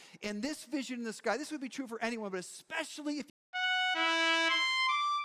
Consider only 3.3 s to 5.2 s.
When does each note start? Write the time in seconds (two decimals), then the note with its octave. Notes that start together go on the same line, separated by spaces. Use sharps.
3.55 F#5
3.95 E4
4.50 C6
4.89 D6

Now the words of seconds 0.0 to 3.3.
And this vision in the sky, this would be true for anyone, but especially if